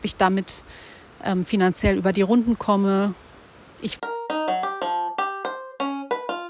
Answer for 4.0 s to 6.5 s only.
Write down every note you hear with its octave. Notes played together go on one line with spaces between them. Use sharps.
A#4
D#4
F#3
G4
F3
G4
C5
C#4
B4
F4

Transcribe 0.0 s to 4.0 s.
ich damit ähm, finanziell über die Runden komme. Ich